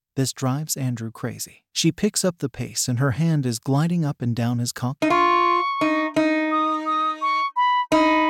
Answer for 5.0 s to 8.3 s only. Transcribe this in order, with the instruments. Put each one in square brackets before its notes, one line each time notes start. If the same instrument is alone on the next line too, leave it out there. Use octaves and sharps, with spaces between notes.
[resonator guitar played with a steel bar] D#4
[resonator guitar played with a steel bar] F4 [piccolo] C#6
[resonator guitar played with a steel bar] D#4
D#4
[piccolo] D#6
D#6
C#6
B5
[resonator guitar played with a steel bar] D#4 [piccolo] B5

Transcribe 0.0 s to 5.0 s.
This drives Andrew crazy. She picks up the pace and her hand is gliding up and down his cock